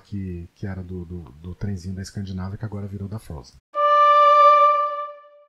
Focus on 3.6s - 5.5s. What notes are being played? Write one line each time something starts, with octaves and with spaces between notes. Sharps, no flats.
D5 D6